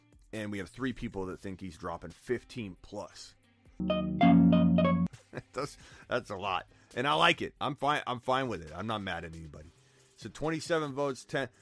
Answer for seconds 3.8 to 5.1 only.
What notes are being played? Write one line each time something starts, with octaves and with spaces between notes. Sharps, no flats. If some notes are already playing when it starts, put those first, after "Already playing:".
Already playing: D#2 D#3 F#3
D#5
F#2 F3 A#3 C#4 F5
D#5
D#5
C#5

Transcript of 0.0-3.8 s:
And we have three people that think he's dropping 15 plus.